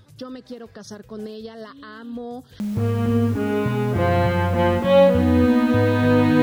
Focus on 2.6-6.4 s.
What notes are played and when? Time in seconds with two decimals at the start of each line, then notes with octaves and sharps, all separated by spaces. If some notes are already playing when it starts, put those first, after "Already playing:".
Already playing: G#3
2.76 G#2 A#3
3.06 B3
3.35 G#3 C#4
3.65 B2
3.95 F#2 F3
4.25 F#2
4.54 F3 A#3
4.84 F#3 C#4
5.13 F2 B3 D#4
5.44 A#3
5.74 G#2
6.03 D#3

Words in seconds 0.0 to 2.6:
Yo me quiero casar con ella, la amo,